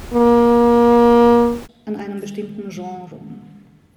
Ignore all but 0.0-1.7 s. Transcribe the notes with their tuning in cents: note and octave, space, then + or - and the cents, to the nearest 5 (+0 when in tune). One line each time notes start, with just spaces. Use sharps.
A#3 +30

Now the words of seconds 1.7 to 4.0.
an einem bestimmten Genre.